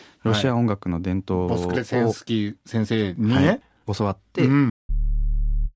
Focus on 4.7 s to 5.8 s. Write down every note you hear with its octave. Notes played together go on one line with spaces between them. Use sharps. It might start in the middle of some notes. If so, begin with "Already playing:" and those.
D1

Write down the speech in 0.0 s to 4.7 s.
ロシア音楽の伝統をボスクレセンスキー先生にね、はい教わって、うん。